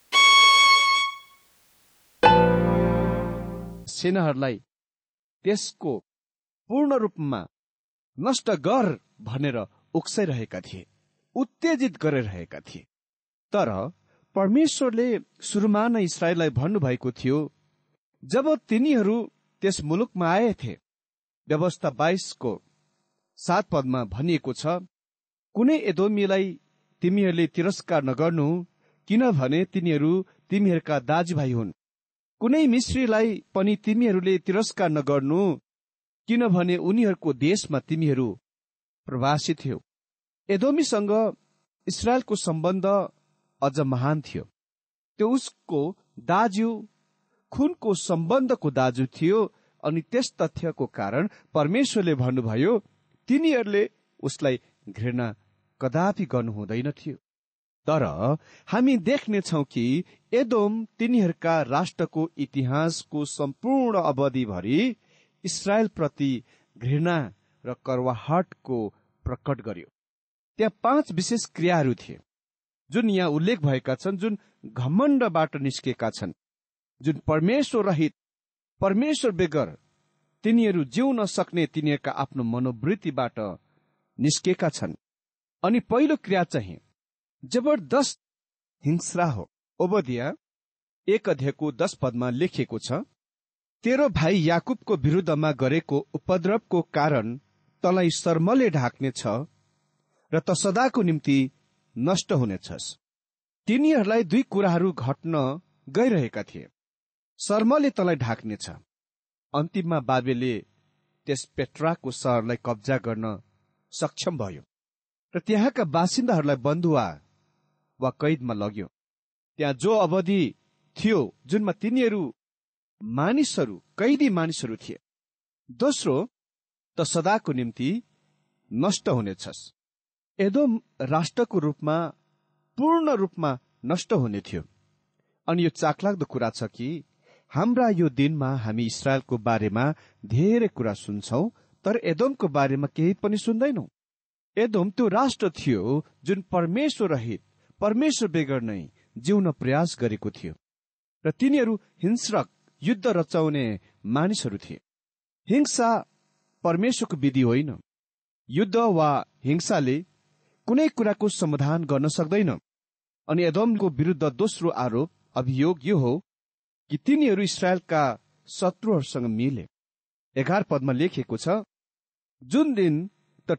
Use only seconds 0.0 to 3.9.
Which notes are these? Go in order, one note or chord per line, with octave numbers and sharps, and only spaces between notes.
C#6
A#1 F3 G3 B4 A5